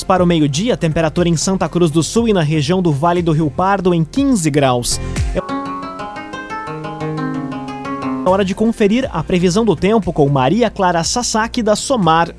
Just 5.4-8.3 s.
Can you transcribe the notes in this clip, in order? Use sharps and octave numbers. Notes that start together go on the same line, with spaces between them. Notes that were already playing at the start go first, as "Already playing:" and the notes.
Already playing: F#3 G#3
C#4
F#3
E4
G#3
D#4
C5
A4
D#3
G#3
D#3
C4
C#3
G#3
G#4
C#4
C3